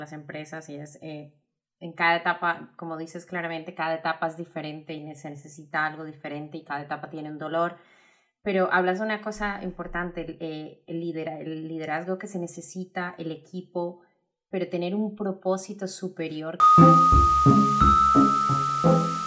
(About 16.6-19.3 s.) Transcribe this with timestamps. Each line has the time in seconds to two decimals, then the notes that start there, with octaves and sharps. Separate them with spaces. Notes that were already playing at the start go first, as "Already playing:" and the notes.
Already playing: D#6
16.78 E3 C4
17.12 C#2
17.46 C#3 G#3
17.81 C#2 E6
18.15 C#3 G#3
18.49 C#3
18.84 E3 G#3 C4